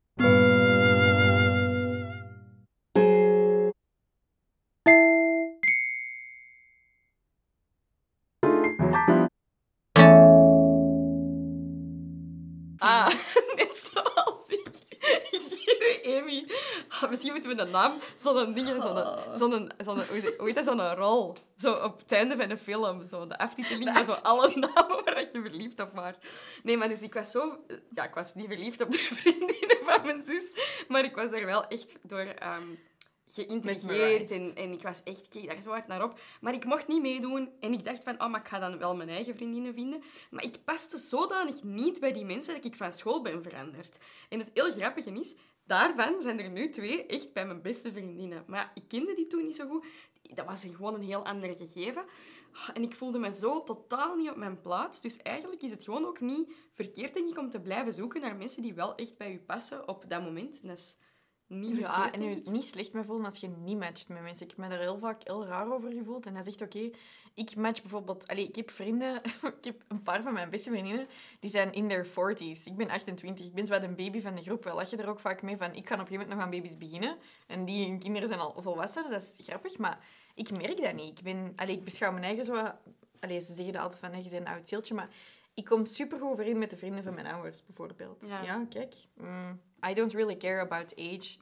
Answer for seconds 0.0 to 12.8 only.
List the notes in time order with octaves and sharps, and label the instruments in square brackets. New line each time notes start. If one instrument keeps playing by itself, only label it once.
[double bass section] G2 A#2 G3 [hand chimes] B3 B4 [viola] F5
[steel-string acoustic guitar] F#3 G#4 C5
[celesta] E4 E5 C7
C7 C#7
[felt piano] A3 D4 D#4 F4 G#4
C7
E2 E3 F#3
A5 A#5 D6 G6 B6
F3 G3 B3 D4 E4 F4
[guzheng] E2 A3 C#4 A5